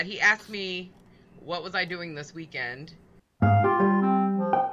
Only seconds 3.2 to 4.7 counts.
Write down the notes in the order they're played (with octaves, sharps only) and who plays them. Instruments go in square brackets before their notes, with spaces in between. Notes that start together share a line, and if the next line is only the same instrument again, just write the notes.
[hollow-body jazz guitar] G#2 [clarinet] F5
[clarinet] F4 [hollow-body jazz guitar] G4
[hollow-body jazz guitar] G3
[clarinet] C4
F3
[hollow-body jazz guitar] G5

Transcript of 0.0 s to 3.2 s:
He asked me what was I doing this weekend,